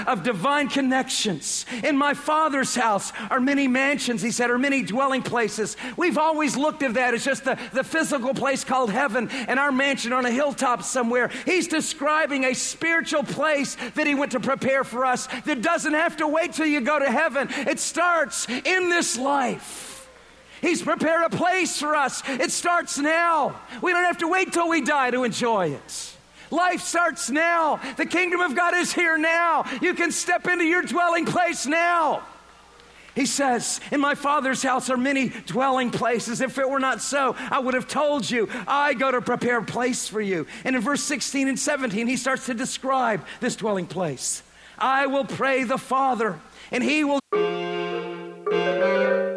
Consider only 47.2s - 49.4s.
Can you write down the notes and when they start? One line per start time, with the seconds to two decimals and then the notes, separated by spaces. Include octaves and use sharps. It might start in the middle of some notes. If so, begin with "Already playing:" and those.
47.32 F3 G#4
47.92 A#4
48.46 G#4
48.51 F3 A#4
48.66 A#4 C#5
48.81 G3 A#4 C#5
48.95 C5
49.05 E5
49.10 A#4 C#5